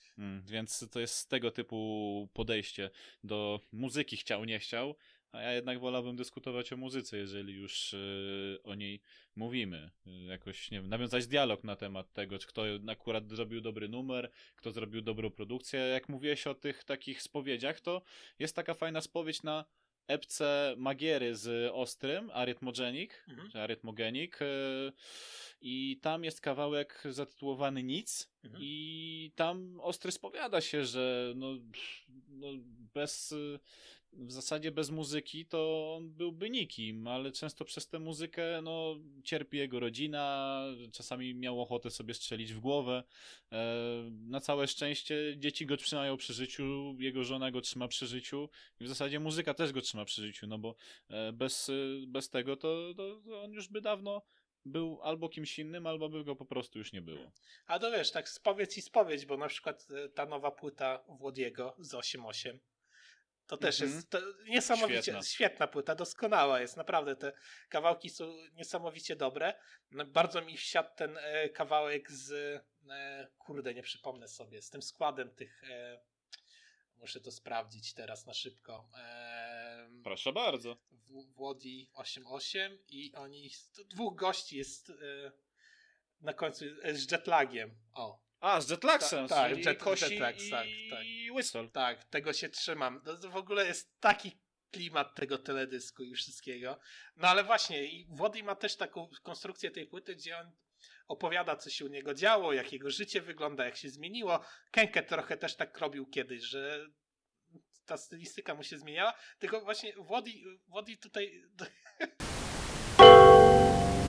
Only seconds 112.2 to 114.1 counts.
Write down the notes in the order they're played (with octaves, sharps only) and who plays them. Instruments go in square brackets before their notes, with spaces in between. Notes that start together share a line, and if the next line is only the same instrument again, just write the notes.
[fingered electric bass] F#1 C#2 A#2 [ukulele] G4 F5 [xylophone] A4 B4 C#6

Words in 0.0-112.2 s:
Mm, więc to jest tego typu podejście do muzyki chciał, nie chciał, a ja jednak wolałbym dyskutować o muzyce, jeżeli już yy, o niej mówimy. Yy, jakoś, nie wiem, nawiązać dialog na temat tego, czy kto akurat zrobił dobry numer, kto zrobił dobrą produkcję. Jak mówiłeś o tych takich spowiedziach, to jest taka fajna spowiedź na epce Magiery z Ostrym, Arytmogenic, mhm. czy Arytmogenic e, i tam jest kawałek zatytułowany Nic mhm. i tam Ostry spowiada się, że no, no bez w zasadzie bez muzyki to on byłby nikim, ale często przez tę muzykę no, cierpi jego rodzina, czasami miał ochotę sobie strzelić w głowę. E, na całe szczęście dzieci go trzymają przy życiu, jego żona go trzyma przy życiu i w zasadzie muzyka też go trzyma przy życiu, no bo e, bez, bez tego to, to, to on już by dawno był albo kimś innym, albo by go po prostu już nie było. A to wiesz, tak spowiedź i spowiedź, bo na przykład e, ta nowa płyta Włodiego z 8.8 to też mm -hmm. jest to niesamowicie świetna. świetna. płyta, doskonała jest, naprawdę te kawałki są niesamowicie dobre. No, bardzo mi wsiadł ten e, kawałek z, e, kurde, nie przypomnę sobie, z tym składem tych, e, muszę to sprawdzić teraz na szybko. E, Proszę bardzo. W, Włodzi 88 i oni, dwóch gości jest e, na końcu z jetlagiem, o, a, z Jetlaxem, tak, tak, jet, Kosi i, tak, tak. i Whistle. Tak, tego się trzymam. To w ogóle jest taki klimat tego teledysku i wszystkiego. No ale właśnie, i Wody ma też taką konstrukcję tej płyty, gdzie on opowiada, co się u niego działo, jak jego życie wygląda, jak się zmieniło. Kenke trochę też tak robił kiedyś, że ta stylistyka mu się zmieniała, tylko właśnie Wody, Wody tutaj